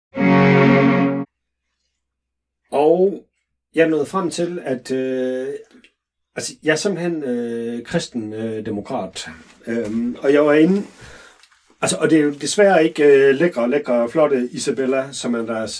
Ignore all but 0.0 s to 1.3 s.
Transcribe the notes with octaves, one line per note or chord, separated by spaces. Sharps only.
C#3 F#3 A#3 C#4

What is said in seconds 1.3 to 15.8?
og jeg er nået frem til, at øh, altså, jeg er simpelthen øh, kristen øh, demokrat. Øh, og jeg var inde, altså, og det er jo desværre ikke øh, lækre, lækre, flotte Isabella, som er deres...